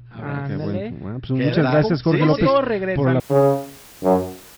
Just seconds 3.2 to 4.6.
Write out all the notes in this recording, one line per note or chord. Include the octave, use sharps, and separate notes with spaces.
C#3
F#2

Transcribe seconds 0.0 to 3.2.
Ah, bueno. Pues muchas bravo. gracias Jorge Sí, López todo regresa, por el ¿no?